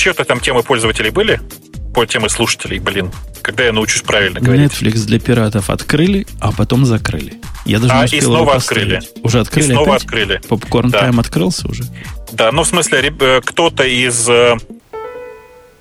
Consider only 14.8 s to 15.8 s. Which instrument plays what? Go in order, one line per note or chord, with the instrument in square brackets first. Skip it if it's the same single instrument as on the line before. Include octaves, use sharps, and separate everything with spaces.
[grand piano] A4
B4
B4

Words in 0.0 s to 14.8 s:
еще там темы пользователей были? По темы слушателей, блин. Когда я научусь правильно говорить. Netflix для пиратов открыли, а потом закрыли. Я даже а, не и снова открыли. Уже открыли и снова опять? открыли. Попкорн да. тайм открылся уже? Да, ну в смысле, э, кто-то из э,